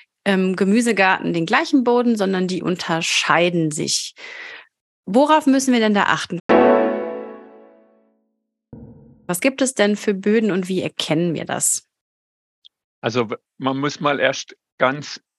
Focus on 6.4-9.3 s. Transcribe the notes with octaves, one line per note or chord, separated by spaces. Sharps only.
A3 B3 C#4 E4 F#4 C#5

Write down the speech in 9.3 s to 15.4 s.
Was gibt es denn für Böden und wie erkennen wir das? Also man muss mal erst ganz